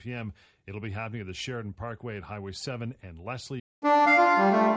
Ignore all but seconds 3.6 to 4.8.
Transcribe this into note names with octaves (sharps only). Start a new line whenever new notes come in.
D4
F5
F4
G3
A3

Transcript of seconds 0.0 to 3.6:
p.m. It'll be happening at the Sheraton Parkway at Highway 7 and Leslie.